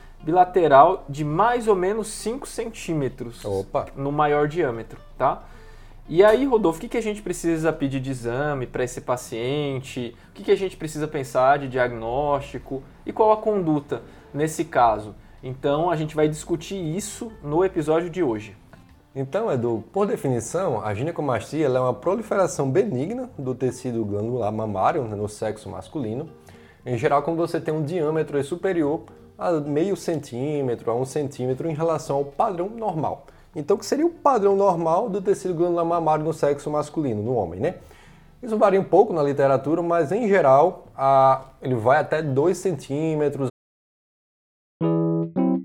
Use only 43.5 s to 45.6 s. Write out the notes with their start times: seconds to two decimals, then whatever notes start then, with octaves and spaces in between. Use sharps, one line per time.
44.81 E3 E4 G#4 D5
45.36 F#3 C4 E4